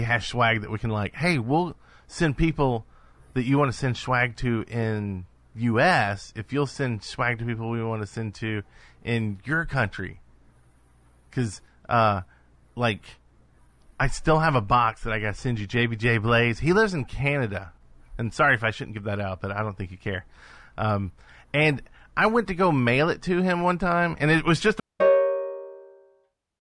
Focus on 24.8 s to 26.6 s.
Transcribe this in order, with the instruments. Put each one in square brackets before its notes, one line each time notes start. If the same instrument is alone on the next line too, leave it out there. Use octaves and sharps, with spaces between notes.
[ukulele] G4 A#4 C#5 D#5